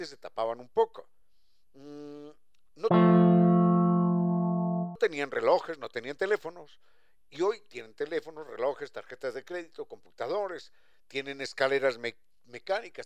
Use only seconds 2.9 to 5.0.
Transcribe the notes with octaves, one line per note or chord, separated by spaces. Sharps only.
F3 A3